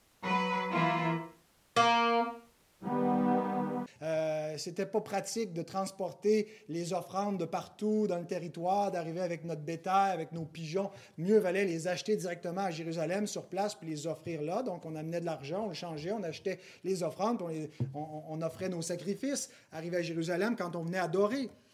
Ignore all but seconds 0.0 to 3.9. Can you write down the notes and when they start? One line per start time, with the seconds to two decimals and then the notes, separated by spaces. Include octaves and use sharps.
0.24 F#3 B4
0.71 E3 A#3 E4 F4
1.76 A#3
2.83 D#3 G3 B3